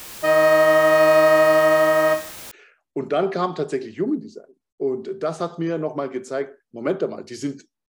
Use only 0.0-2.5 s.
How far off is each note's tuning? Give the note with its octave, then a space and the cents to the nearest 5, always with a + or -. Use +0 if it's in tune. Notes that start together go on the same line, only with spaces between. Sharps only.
D#3 +0 D#4 +35 D#5 +0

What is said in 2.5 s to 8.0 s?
Und dann kam tatsächlich Human Design. Und das hat mir nochmal gezeigt, Moment einmal, die sind